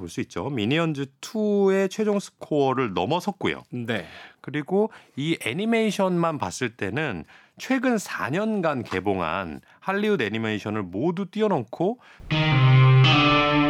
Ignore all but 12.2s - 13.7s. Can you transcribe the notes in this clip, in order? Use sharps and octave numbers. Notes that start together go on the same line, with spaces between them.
D#3
C3
D#3
D3